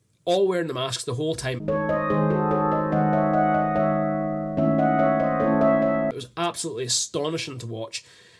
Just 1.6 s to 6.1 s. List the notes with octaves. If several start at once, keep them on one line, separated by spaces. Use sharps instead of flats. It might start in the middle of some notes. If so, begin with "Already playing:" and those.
Already playing: D#3 G#3 D#4
A4 C#5
C5 D#5
D#3 G#3 D#4 G#4 C5
F#4 A4
A4 C#5
C5 D#5
D#3 G#3 D#4 D#5 F#5
C#5 E5
D#5 F#5
D#5 F#5
D#3 G#3 D#4 C#5 E5
D#3 A3 C#4 E4 C#5 E5
D#5 F#5
C#5 E5
C5 D#5
D#3 A3 C#4 E4 A4 C#5
C#5 E5
C#5 E5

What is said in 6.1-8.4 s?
It was absolutely astonishing to watch.